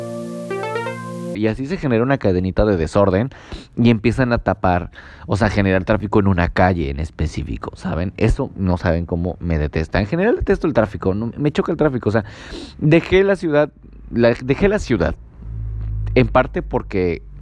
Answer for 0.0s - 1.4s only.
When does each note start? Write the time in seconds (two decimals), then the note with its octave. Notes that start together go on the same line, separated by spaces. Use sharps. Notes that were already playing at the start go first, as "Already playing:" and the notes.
Already playing: A#2 F3 D5
0.50 G4
0.63 A4
0.75 A#4
0.86 C5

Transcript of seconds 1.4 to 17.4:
Y así se genera una cadenita de desorden y empiezan a tapar, o sea, generar tráfico en una calle en específico, ¿saben? Eso no saben cómo me detesta. En general detesto el tráfico, no, me choca el tráfico, o sea, dejé la ciudad, dejé la ciudad en parte porque